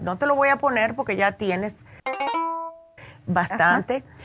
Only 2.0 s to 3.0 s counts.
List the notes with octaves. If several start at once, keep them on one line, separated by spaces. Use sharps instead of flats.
C4
G4
C#4
A#4
E4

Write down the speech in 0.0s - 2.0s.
No te lo voy a poner porque ya tienes